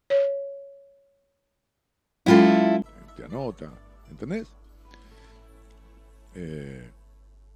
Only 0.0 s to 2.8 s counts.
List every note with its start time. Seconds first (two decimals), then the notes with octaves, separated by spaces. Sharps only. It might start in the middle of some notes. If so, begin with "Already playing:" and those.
0.10 C#5
2.26 F#3 G#3 C#4 E4 F4 A4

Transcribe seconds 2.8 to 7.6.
te anota, ¿entendés? Eh,